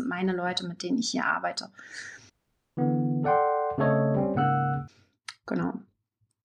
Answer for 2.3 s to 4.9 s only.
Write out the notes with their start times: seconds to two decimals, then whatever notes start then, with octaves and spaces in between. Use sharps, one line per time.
2.77 D3 E3 B3
3.24 A4 D5 F#5 G5 C6
3.78 C#3 A3 C4 A4 C#5 D#5
4.15 G3 C4 C#4
4.35 G#2 C#3 A#3 F#5 E6 F#6